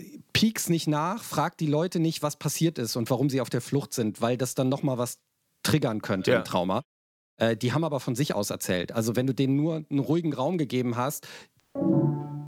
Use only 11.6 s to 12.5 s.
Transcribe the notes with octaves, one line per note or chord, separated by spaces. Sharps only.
C#4
E3
D#4
D3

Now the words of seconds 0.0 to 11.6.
pieks nicht nach, fragt die Leute nicht, was passiert ist und warum sie auf der Flucht sind, weil das dann nochmal was triggern könnte ja. im Trauma. Äh, die haben aber von sich aus erzählt. Also wenn du denen nur einen ruhigen Raum gegeben hast,